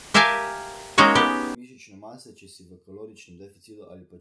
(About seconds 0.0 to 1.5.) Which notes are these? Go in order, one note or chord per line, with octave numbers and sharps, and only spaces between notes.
G4 A#4 E5 F5 G#5 A5
G#3 A#3 C#4 D#4 F#4 C#5
B3 G4